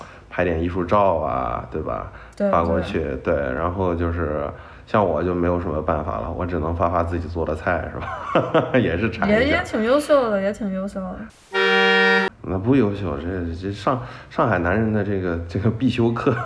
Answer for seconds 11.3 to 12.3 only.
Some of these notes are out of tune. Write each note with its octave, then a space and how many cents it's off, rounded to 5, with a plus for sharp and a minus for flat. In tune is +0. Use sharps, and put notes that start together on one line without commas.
G3 -30 A#4 +0